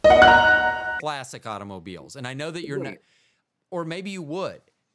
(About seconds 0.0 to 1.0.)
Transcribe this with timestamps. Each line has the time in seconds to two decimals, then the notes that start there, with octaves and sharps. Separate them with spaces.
0.04 D#5
0.10 F#5
0.16 D#5
0.22 F#6
0.28 A#5